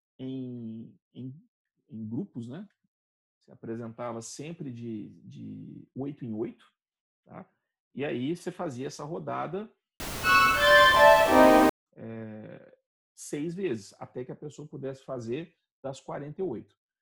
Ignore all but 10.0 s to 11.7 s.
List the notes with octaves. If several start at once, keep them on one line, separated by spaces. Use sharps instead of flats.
C#6 E6 F#6
D5 C6 G6 A6
D5 E5 A5
A#3 C4 D#4 E4 G4